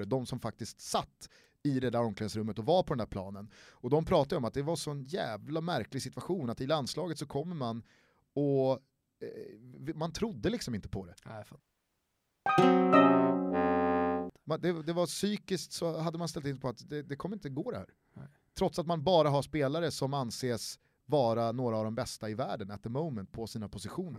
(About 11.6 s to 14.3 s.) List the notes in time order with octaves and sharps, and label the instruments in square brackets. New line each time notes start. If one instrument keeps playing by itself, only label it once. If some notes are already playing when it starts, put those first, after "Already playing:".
[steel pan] G5 D#6
[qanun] F#3 C4
[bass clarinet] C3 [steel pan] C#4 D#5 E6
[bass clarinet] F2